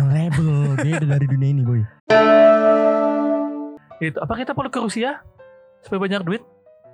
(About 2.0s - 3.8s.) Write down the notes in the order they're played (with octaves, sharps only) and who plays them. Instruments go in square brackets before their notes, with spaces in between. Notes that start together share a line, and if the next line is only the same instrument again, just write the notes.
[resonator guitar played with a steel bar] A3 [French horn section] D4 [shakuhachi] E5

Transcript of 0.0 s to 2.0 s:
rebel. Beda dari dunia ini boy.